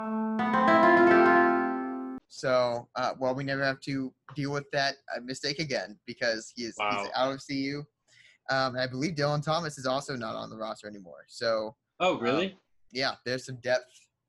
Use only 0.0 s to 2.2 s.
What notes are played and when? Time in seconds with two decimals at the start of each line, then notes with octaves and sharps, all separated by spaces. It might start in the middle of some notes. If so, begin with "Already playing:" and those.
Already playing: A3
0.39 B3
0.53 C4
0.68 E4
0.83 F4
0.97 F4
1.07 G4 A4
1.26 F4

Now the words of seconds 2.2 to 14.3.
So, uh, well, we never have to deal with that uh, mistake again because he is Wow. he's out of CU. Um, and I believe Dylan Thomas is also not on the roster anymore. So, Oh, really? yeah, there's some depth